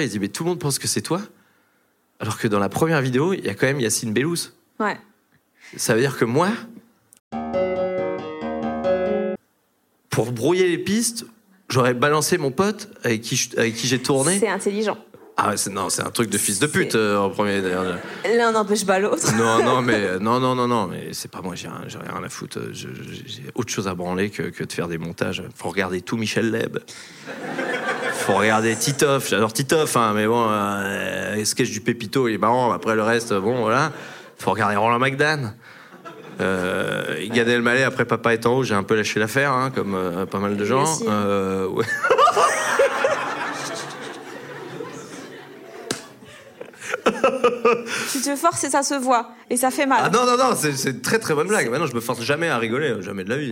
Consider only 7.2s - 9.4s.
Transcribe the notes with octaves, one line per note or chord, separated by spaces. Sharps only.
D#2
F#3
F#3
D#3
D#3
D#2
D#2
F#3
G#3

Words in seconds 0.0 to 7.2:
Il dit, mais tout le monde pense que c'est toi. Alors que dans la première vidéo, il y a quand même Yacine Bellous. Ouais. Ça veut dire que moi,